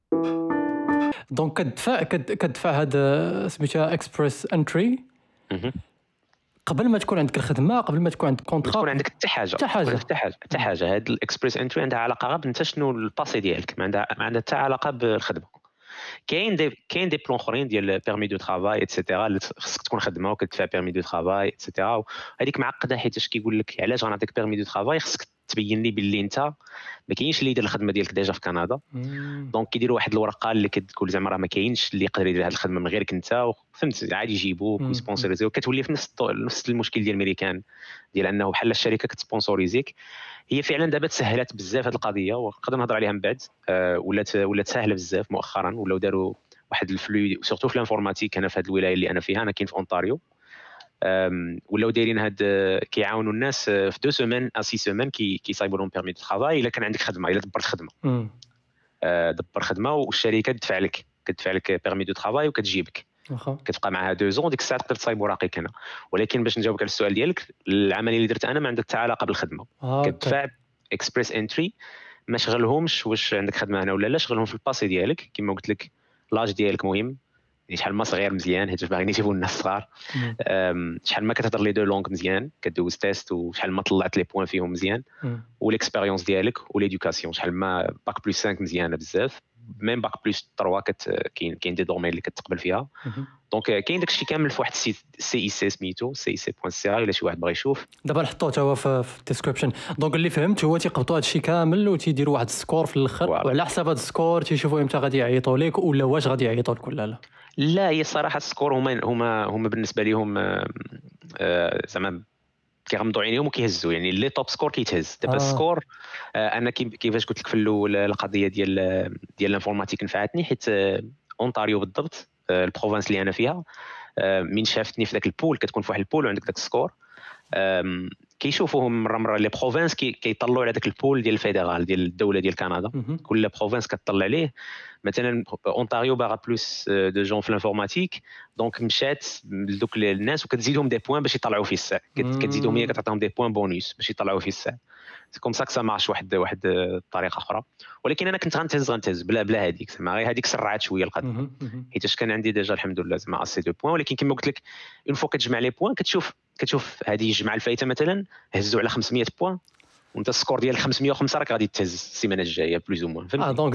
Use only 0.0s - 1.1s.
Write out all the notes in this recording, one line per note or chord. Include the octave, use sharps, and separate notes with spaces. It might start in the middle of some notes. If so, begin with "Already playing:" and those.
E3
D4
D4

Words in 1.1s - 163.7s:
donc كتدفع كتدفع هذا سميتها Express Entry قبل ما تكون عندك الخدمة قبل ما تكون عندك contrat تكون عندك حتى حاجة. حتى حاجة. حتى حاجة حتى حاجة. هاد ال Express Entry عندها علاقة غير انت شنو le passé ديالك ما عندها ما عندها حتى علاقة بالخدمة. كاين des كاين des plans اخرين ديال permis de travail et cetera اللي خصك تكون خدمه وكتدفع permis de travail et cetera هذيك معقدة حيت كيقول لك علاش غنعطيك permis de travail خصك تبين لي باللي انت ما كاينش اللي يدير الخدمة ديالك déjà في كندا. donc كيديروا واحد الورقة اللي كتقول زعما راه ما كاينش اللي يقدر يدير هذه الخدمة من غيرك انت فهمت عادي يجيبوك ويسبونسوريزيوك كتولي في نفس نفس المشكل ديال الميريكان ديال انه بحال الشركة كتسبونسوريزيك. هي فعلا دابا تسهلت بزاف هذه القضية ونقدر نهضر عليها من بعد. آه ولات ولات ساهلة بزاف مؤخرا ولاو داروا واحد le flou surtout في l'informatique أنا في هذه الولاية اللي أنا فيها أنا كاين في اونتاريو ولاو دايرين هاد كيعاونوا الناس في deux semaines à six semaines كي كيصايبوا لهم permis de travail الا كان عندك خدمه الا دبرت خدمه دبر خدمه والشركة تدفع لك كتدفع لك permis de travail وكتجيبك كتبقى معها deux ans ديك الساعة تقدر تصايب وراقيك هنا ولكن باش نجاوبك على السؤال ديالك العملية اللي درت أنا ما عندها حتى علاقه بالخدمه آه كتدفع Express Entry ما شغلهمش واش عندك خدمه هنا ولا لا شغلهم في le passé ديالك كما قلت لك l'âge ديالك مهم شحال ما صغير مزيان حيت باغيين يشوفوا الناس صغار. شحال ما كتهضر لي deux langues مزيان كدوز test وشحال ما طلعت لي points فيهم مزيان. و l'expérience ديالك و l'éducation شحال ما bac plus 5 مزيانة بزاف. même bac plus 3 كاين كاين des domaines اللي كتقبل فيها. donc كاين داكشي كامل في واحد le site CIC سميتو CIC point ca إلا شي واحد بغى يشوف. دابا نحطوه هو في ال description donc اللي فهمت هو تيقبطوا هذا الشيء كامل وتيديروا واحد ال score في الأخر. وعلى حساب هذا ال score تيشوفوا إمتى غادي يعيطوا لك ولا واش غادي يعيطوا لك ولا لا. لا هي الصراحه ال score هما هما هما بالنسبة لهم آه، آه، زعما كيغمضوا عينيهم وكيهزوا يعني اللي top score كيتهز. دابا آه. ال score أنا كيفاش قلت لك في الأول القضية ديال ديال l'informatique نفعتني حيت أونتاريو بالضبط la province اللي أنا فيها من شافتني في ذاك ال pool كتكون في واحد ال pool وعندك ذاك ال score. كيشوفوهم مره مره les provinces كيطلعوا على ذاك ال pool ديال ال fédéral ديال الدولة ديال كندا. كل province كتطلع عليه. مثلا اونتاريو باغا plus de gens في l'informatique donc مشات لدوك الناس وكتزيدهم des points باش يطلعوا فيه الساعة كتزيدهم هي كتعطيهم des points bonus باش يطلعوا فيه الساعة c'est comme ça ça marche واحد واحد الطريقة أخرى ولكن أنا كنت غنتهز غنتهز بلا بلا هذيك زعما غير هذيك سرعت شوية القضية حيت كان عندي déjà الحمد لله زعما assez de points ولكن كما قلت لك une fois كتجمع les points كتشوف كتشوف هذه الجمعه الفايته مثلا هزوا على 500 points وانت ال score ديالك 505 راك غادي تهز السيمانة الجاية plus ou moins آه donc